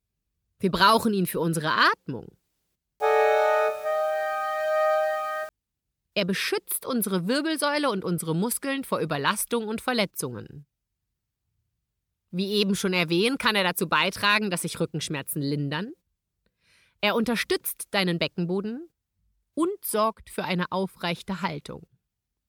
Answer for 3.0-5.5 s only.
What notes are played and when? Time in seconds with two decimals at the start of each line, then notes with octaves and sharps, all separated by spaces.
3.01 A4 D5 D#5 F#5 G#5
3.85 D#5 G5